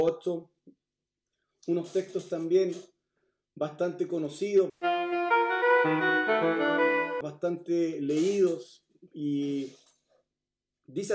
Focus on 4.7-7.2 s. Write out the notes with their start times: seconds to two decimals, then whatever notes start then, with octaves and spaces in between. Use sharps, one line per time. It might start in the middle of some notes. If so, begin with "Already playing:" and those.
4.83 F4
5.12 F4
5.30 A#4
5.50 F#4
5.62 B4
5.84 D#3
6.01 F#4
6.28 A3
6.41 E3
6.59 D4
6.78 B4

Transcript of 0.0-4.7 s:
8. Unos textos también bastante conocidos,